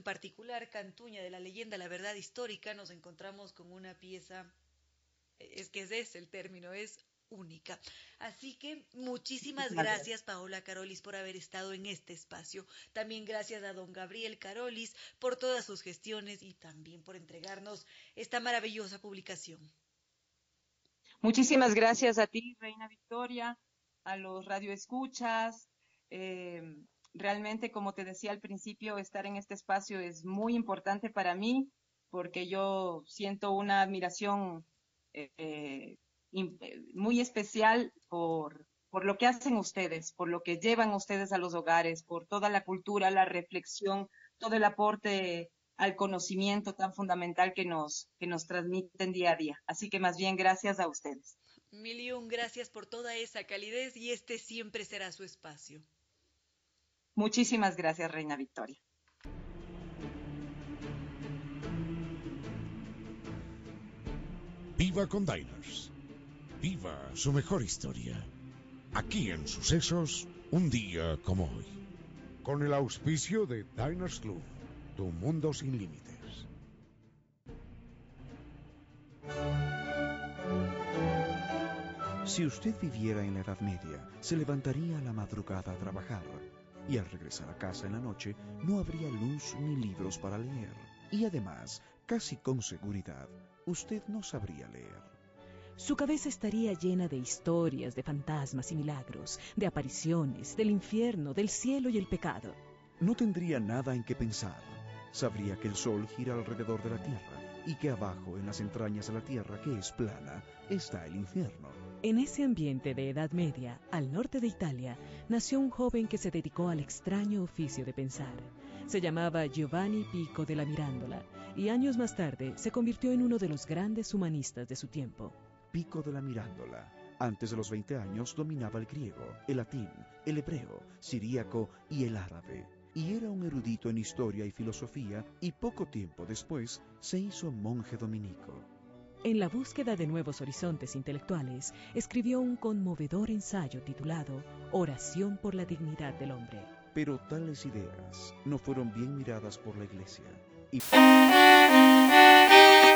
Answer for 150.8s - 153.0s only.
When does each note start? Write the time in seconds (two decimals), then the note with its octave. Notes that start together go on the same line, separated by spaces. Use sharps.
150.92 C4 D#4
151.32 D4 F#4
151.71 C4 D#4
152.10 D4 F#4
152.49 D#4 G4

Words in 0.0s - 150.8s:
particular, Cantuña de la leyenda, la verdad histórica, nos encontramos con una pieza, es que ese es el término, es única. Así que muchísimas gracias Paola Carolis por haber estado en este espacio. También gracias a don Gabriel Carolis por todas sus gestiones y también por entregarnos esta maravillosa publicación. Muchísimas gracias a ti, Reina Victoria, a los radioescuchas. Eh, realmente, como te decía al principio, estar en este espacio es muy importante para mí porque yo siento una admiración eh, muy especial por, por lo que hacen ustedes, por lo que llevan ustedes a los hogares, por toda la cultura, la reflexión, todo el aporte al conocimiento tan fundamental que nos, que nos transmiten día a día. Así que más bien gracias a ustedes. Mil gracias por toda esa calidez y este siempre será su espacio. Muchísimas gracias, Reina Victoria. Viva con Diners. Viva su mejor historia. Aquí en Sucesos, un día como hoy. Con el auspicio de Diners Club, tu mundo sin límites. Si usted viviera en la Edad Media, se levantaría a la madrugada a trabajar y al regresar a casa en la noche no habría luz ni libros para leer. Y además, casi con seguridad, usted no sabría leer. Su cabeza estaría llena de historias, de fantasmas y milagros, de apariciones, del infierno, del cielo y el pecado. No tendría nada en qué pensar. Sabría que el sol gira alrededor de la Tierra y que abajo, en las entrañas de la Tierra, que es plana, está el infierno. En ese ambiente de Edad Media, al norte de Italia, nació un joven que se dedicó al extraño oficio de pensar. Se llamaba Giovanni Pico de la Mirandola y años más tarde se convirtió en uno de los grandes humanistas de su tiempo. Pico de la Mirándola. Antes de los 20 años dominaba el griego, el latín, el hebreo, siríaco y el árabe. Y era un erudito en historia y filosofía y poco tiempo después se hizo monje dominico. En la búsqueda de nuevos horizontes intelectuales, escribió un conmovedor ensayo titulado Oración por la dignidad del hombre. Pero tales ideas no fueron bien miradas por la iglesia, y